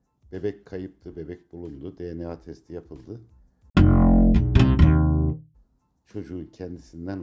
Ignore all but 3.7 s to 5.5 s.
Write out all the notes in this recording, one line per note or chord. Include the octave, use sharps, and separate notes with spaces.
F1 C3
B1 E2
C2 C3
D#2 C3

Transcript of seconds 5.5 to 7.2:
Çocuğun kendisinden